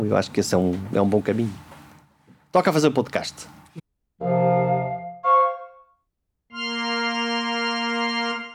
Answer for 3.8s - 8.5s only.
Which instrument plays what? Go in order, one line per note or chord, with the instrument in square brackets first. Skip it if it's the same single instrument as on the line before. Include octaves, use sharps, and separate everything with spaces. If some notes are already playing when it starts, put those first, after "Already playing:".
[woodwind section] D#2 C3 F3 [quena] F5
[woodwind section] C5 F5 [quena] C#6
[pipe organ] A#3 C6 F6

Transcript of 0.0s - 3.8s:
Eu acho que esse é um, é um bom caminho. Toca a fazer o podcast.